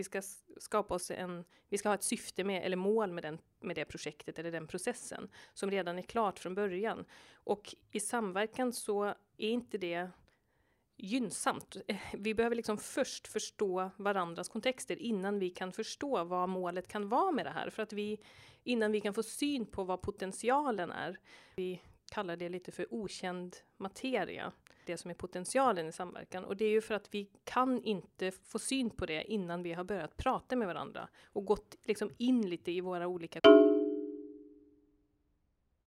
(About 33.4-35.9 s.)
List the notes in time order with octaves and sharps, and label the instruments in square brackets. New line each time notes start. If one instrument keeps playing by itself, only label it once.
[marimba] D4 D#4 F#4 G#4 E5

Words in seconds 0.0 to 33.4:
ska skapa oss en, vi ska ha ett syfte med, eller mål med, den, med det projektet eller den processen, som redan är klart från början. Och i samverkan så är inte det gynnsamt. Eh, vi behöver liksom först förstå varandras kontexter innan vi kan förstå vad målet kan vara med det här. För att vi, innan vi kan få syn på vad potentialen är. Vi kallar det lite för okänd materia, det som är potentialen i samverkan. Och det är ju för att vi kan inte få syn på det innan vi har börjat prata med varandra och gått liksom in lite i våra olika